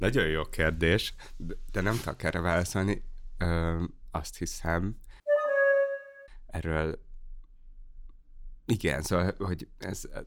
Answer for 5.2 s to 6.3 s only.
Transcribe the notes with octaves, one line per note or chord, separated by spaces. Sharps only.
D5
D#6
C#5